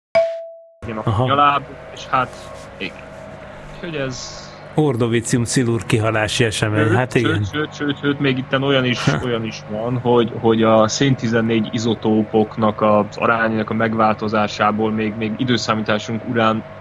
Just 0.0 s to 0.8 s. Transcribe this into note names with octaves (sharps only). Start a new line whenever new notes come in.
E5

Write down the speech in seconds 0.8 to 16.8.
igen a Aha. nyalábot, és hát igen. Úgyhogy ez, Ordovicium szilur kihalási esemény, sőt, hát igen. Sőt, sőt, sőt, sőt még itt olyan is, olyan is van, hogy, hogy a szén 14 izotópoknak az arányának a megváltozásából még, még időszámításunk urán,